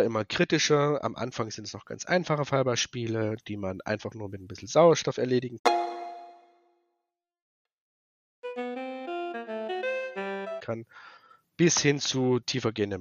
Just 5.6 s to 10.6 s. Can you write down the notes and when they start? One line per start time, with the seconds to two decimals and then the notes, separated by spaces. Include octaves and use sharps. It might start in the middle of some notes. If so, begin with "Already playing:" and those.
5.66 F4 F5 G#5
8.43 B4
8.56 B3
8.76 C4
9.07 F4
9.33 A#3
9.47 A3
9.69 F#4
9.83 C5
10.16 G3
10.46 E5